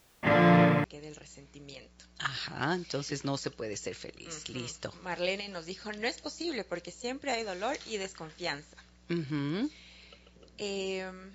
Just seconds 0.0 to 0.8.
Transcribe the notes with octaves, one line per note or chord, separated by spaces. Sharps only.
A#2 D3 F3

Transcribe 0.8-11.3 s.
queda el resentimiento. Ajá, entonces no se puede ser feliz. Listo. Marlene nos dijo no es posible porque siempre hay dolor y desconfianza. eh,